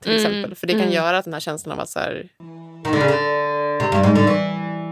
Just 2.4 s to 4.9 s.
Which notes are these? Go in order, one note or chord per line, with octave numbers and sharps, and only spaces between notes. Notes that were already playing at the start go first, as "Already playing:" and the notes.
Already playing: E3
D#3
D3
C#3
D3
C3
G2
G#2
D3
E3